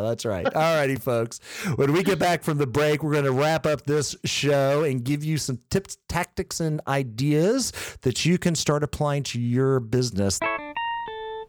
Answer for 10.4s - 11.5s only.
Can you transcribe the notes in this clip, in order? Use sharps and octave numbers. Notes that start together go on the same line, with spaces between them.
E4 A4 C#5
D4
A#5
A4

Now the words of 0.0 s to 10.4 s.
That's right. All righty, folks. When we get back from the break, we're going to wrap up this show and give you some tips, tactics, and ideas that you can start applying to your business